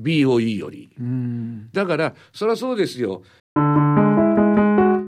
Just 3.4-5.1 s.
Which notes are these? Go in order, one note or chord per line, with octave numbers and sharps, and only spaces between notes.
D3
D3
G#3
E4
G#3
G#3
F#4